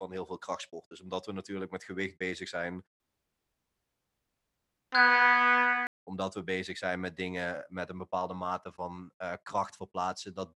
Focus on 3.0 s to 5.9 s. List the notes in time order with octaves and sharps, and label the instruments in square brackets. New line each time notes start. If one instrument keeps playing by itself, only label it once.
[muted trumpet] B3 [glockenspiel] F#6 G#6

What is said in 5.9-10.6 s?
omdat we bezig zijn met dingen met een bepaalde mate van uh, kracht verplaatsen, dat